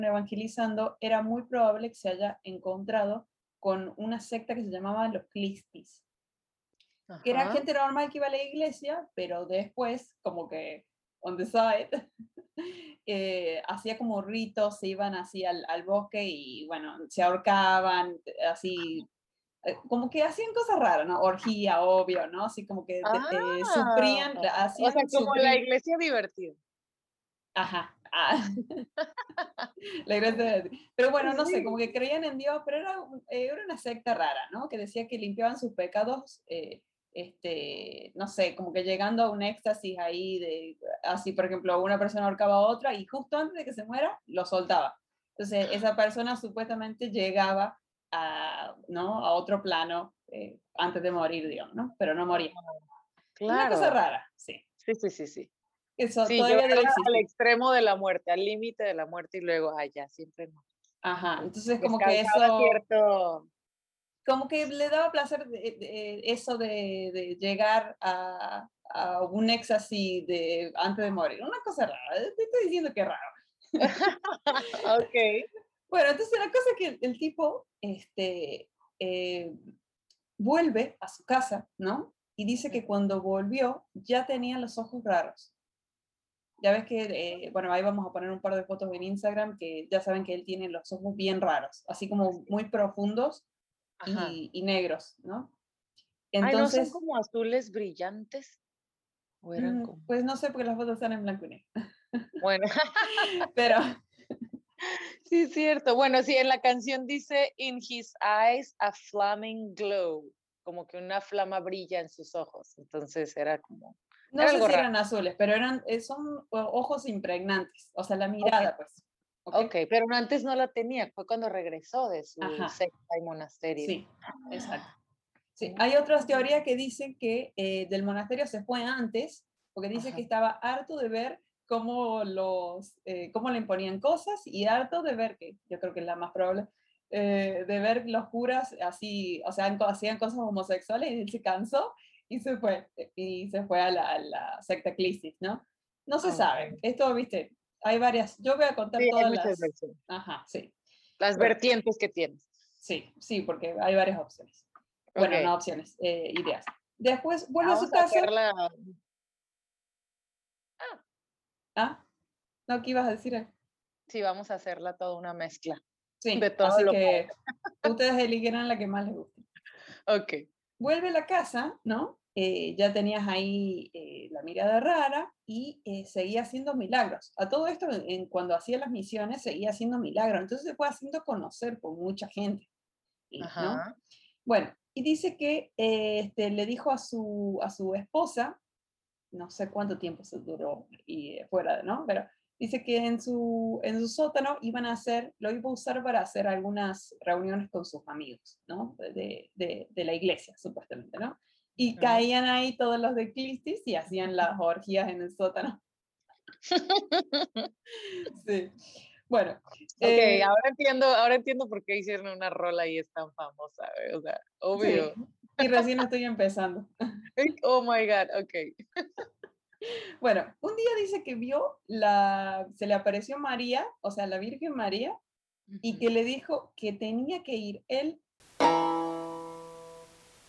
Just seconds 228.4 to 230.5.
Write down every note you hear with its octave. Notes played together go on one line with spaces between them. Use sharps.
E3 E4 A#5